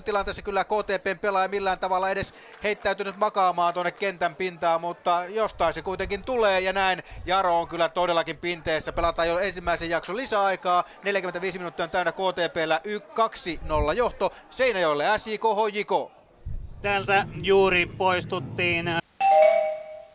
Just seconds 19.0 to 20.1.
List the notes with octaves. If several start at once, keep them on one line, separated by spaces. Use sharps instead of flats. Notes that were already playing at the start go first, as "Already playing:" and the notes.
G5
D#5
E5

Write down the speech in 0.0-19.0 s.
tilanteessa kyllä KTPn pelaaja millään tavalla edes heittäytynyt makaamaan tuonne kentän pintaan, mutta jostain se kuitenkin tulee ja näin Jaro on kyllä todellakin pinteessä. Pelataan jo ensimmäisen jakson lisäaikaa. 45 minuuttia on täynnä KTPllä 2-0 johto Seinäjoelle SJK HJK. Täältä juuri poistuttiin